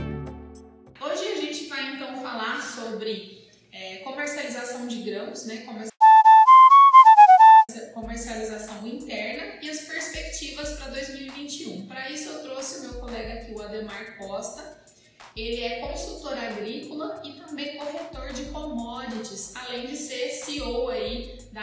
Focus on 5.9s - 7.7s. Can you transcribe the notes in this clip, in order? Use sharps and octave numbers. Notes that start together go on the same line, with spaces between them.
A5
A5
C6
C#6
C6
A5
G#5
F#5
A5